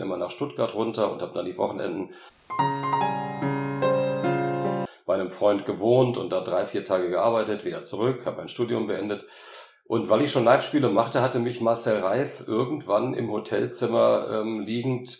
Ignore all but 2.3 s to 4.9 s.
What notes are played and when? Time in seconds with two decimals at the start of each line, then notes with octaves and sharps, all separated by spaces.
2.50 C6
2.59 C#3 A#5
2.83 C6
2.93 A#5
3.01 G3 G#5
3.42 C#3
3.82 G3 C5
4.23 C#3 F4
4.64 G3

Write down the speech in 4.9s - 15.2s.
bei einem Freund gewohnt und da drei, vier Tage gearbeitet, wieder zurück, habe mein Studium beendet und weil ich schon Live-Spiele machte, hatte mich Marcel Reif irgendwann im Hotelzimmer ähm, liegend